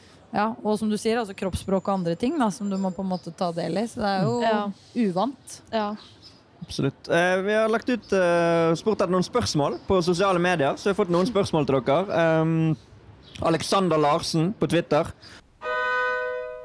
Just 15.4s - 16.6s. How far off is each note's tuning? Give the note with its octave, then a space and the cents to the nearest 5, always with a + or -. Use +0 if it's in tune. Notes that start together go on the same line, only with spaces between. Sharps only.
B4 +25 D#5 +0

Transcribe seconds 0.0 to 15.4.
ja, og som du sier, altså kroppsspråk og andre ting da, som du må på en måte ta del i. Så det er jo Ja. uvant. ja. Absolutt. Eh, vi har lagt ut eh, spurt etter noen spørsmål på sosiale medier, så jeg har fått noen spørsmål til dere. Um, Alexander Larsen på Twitter.